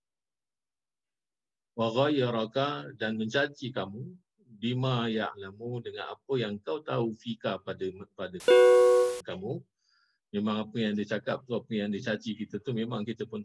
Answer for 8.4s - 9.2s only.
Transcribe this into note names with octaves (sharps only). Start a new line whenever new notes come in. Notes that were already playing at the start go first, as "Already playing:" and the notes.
F#4 B4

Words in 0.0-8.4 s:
wa ghayyaraka dan mencaci kamu bima ya'lamu dengan apa yang kau tahu fika pada pada